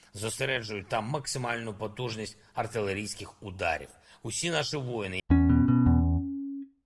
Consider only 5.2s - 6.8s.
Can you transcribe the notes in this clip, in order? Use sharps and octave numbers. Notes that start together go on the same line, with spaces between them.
E2 C#4
B2
B2
E2